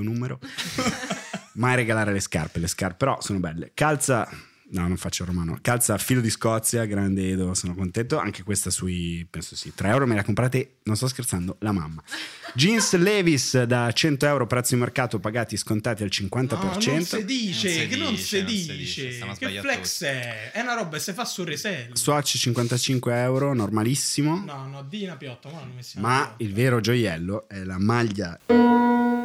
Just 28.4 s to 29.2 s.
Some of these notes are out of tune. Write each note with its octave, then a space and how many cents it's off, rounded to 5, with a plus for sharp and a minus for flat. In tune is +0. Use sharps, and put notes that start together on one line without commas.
B3 -45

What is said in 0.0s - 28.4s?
numero. Mai regalare le scarpe, le scarpe però sono belle. Calza, no non faccio il romano, calza a filo di Scozia, grande Edo, sono contento, anche questa sui, penso sì, 3 euro me le ha comprate, non sto scherzando, la mamma. Jeans Levis da 100 euro, prezzo di mercato pagati scontati al 50%. No, non si dice, che non si dice. che flex è? È una roba che si fa su resell. Swatch 55 euro, normalissimo. No, no, di una piotta, ma non mi si Ma il vero gioiello è la maglia